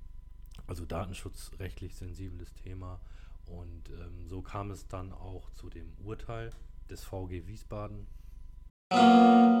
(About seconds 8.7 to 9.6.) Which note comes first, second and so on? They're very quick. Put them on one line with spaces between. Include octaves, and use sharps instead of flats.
F#3 B3 F4 A#3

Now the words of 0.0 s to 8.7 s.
also datenschutzrechtlich sensibles Thema. Und ähm, so kam es dann auch zu dem Urteil des VG Wiesbaden.